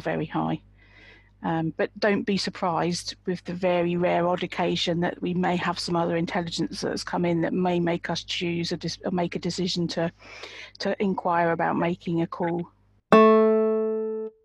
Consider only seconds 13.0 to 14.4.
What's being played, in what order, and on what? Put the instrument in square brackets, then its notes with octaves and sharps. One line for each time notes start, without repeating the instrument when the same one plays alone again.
[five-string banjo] A3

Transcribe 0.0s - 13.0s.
very high. Um, but don't be surprised with the very rare odd occasion that we may have some other intelligence that's come in that may make us choose or, dis- or make a decision to to inquire about making a call